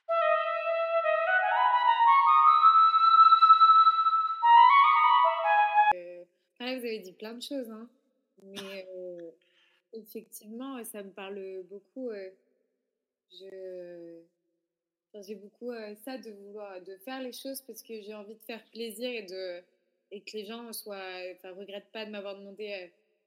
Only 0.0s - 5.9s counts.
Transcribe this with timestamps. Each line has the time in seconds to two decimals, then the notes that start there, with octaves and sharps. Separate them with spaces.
0.09 E5
0.21 D#5
0.35 E5
1.03 D#5
1.16 E5
1.27 F#5
1.42 G#5
1.51 A#5
1.56 B5
1.72 B5
1.86 A#5
2.06 C#6
2.26 D#6
2.46 E6
4.42 A#5
4.56 B5
4.70 C#6
4.84 D#6
4.95 A#5
5.03 B5
5.24 E5
5.43 G#5
5.73 G#5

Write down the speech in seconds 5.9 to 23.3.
Euh... vous avez dit plein de choses, hein. Mais euh, effectivement, ça me parle beaucoup. Euh, je. J'ai beaucoup ça de vouloir de faire les choses parce que j'ai envie de faire plaisir et de et que les gens soient enfin regrettent pas de m'avoir demandé